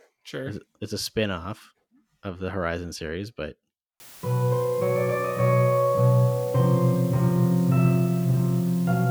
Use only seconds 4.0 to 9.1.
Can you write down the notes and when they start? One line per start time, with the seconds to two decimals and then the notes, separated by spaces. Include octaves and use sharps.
4.23 B2 F#3 B4
4.51 C5
4.81 B2 F#3 C#5
4.96 D5
5.09 D5
5.24 D#5
5.38 B2 F#3 C#5
5.97 B2 F#3
6.54 C3 F3 C5
7.12 C3 F3
7.71 C3 F3 E5
8.28 C3
8.33 F3
8.87 B2 F#3 F5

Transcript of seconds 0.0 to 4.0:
sure. It's, it's a spin off of the Horizon series, but